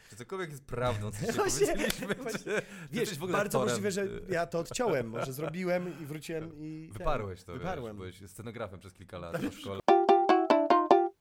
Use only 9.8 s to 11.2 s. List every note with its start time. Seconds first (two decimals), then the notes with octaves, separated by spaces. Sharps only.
9.88 F4 G4
10.09 F4 G4
10.29 E4 F#4
10.50 D4 E4
10.70 D#4 F4
10.91 F4 G4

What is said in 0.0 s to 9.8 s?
Czy cokolwiek jest prawdą, co się Właśnie, powiedzieliśmy? czy- czy Wiesz, w ogóle bardzo aktorem? możliwe, że ja to odciąłem, może zrobiłem i wróciłem i... Wyparłeś to, Wyparłem. Wiesz, byłeś scenografem przez kilka lat Na po szkole.